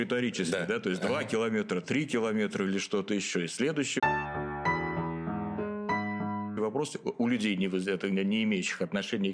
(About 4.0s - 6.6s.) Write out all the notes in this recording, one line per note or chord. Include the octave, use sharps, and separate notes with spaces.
D2 A5 A6
D2
E2 B5 B6
E2
G#2
G#3
G#2 B5 B6
G#2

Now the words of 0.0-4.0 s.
риторический, Да. да, то есть 2 километра, 3 километра или что-то еще. И следующий